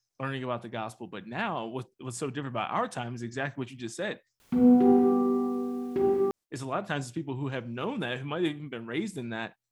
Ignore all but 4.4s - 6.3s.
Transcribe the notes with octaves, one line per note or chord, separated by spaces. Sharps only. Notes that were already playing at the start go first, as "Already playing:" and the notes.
B3
G4
G4